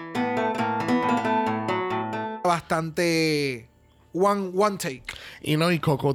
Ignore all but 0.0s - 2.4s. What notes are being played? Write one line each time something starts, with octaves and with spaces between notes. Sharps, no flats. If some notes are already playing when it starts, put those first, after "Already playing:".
Already playing: E3
A2 B3
A3
A3
A2 A#3
E3
B3
A2
A#3
B3
A3
A2
F#3
A2
A3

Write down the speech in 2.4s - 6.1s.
bastante. One, one take. Y no, y Coco